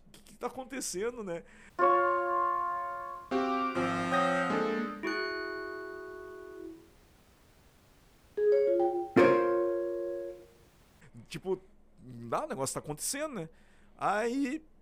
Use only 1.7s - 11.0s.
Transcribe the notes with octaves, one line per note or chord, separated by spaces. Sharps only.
F4 C#5
C4 F#4 G4 F5 D6
G#1 F3 C4
C#5 F#5 G5 D#6 G6 A#6
G#3 A#3 D4 A4
E4 F#4 G#4 F#6
G#4
C#5
F4
G5
F4 A#4 C5 C#5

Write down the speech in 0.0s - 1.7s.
O que, que tá acontecendo, né?